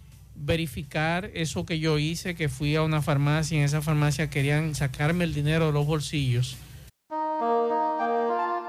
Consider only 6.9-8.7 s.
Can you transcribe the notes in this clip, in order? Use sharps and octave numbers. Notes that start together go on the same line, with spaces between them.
D#4
A#3
D#4
A#3 G5
F4
A5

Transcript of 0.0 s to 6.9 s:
verificar eso que yo hice, que fui a una farmacia y en esa farmacia querían sacarme el dinero de los bolsillos